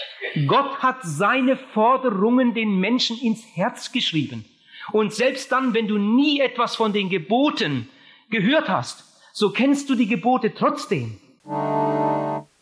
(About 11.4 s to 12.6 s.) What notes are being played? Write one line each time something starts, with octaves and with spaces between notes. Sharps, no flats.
D3 G3 A3 D4 D#4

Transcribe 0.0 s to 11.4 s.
Gott hat seine Forderungen den Menschen ins Herz geschrieben. Und selbst dann, wenn du nie etwas von den Geboten gehört hast, so kennst du die Gebote trotzdem,